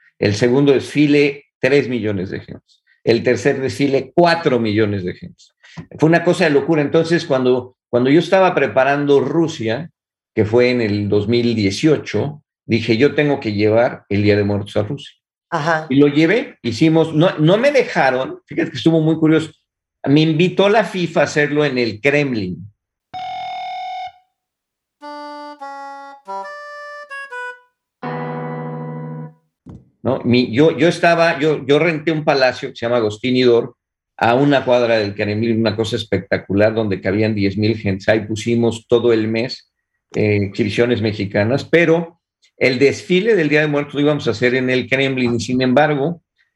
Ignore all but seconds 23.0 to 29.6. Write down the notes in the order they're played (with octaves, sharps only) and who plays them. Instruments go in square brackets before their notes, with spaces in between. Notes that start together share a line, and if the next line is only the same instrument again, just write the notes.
[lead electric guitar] F5 F#5
[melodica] D4
C#4
G3
D5
C#5
B4
[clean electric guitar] D#2 B3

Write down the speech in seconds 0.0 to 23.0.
El segundo desfile, tres millones de gentes. El tercer desfile, cuatro millones de gentes. Fue una cosa de locura. Entonces, cuando, cuando yo estaba preparando Rusia, que fue en el 2018, dije, yo tengo que llevar el Día de Muertos a Rusia. Ajá. Y lo llevé, hicimos, no, no me dejaron, fíjate que estuvo muy curioso, me invitó la FIFA a hacerlo en el Kremlin,